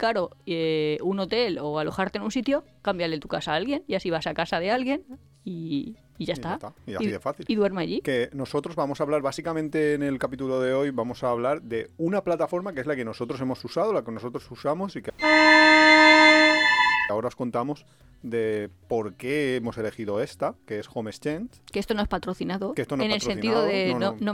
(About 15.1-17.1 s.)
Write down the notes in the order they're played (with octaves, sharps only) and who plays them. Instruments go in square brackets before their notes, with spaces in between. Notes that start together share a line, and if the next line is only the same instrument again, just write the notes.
[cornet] D#4 [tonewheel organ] A5 B5 [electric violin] A6 C7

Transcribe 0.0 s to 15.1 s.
caro eh, un hotel o alojarte en un sitio, cámbiale tu casa a alguien y así vas a casa de alguien y, Y ya está. Y así de fácil. Y duerme allí. Que nosotros vamos a hablar, básicamente en el capítulo de hoy, vamos a hablar de una plataforma que es la que nosotros hemos usado, la que nosotros usamos y que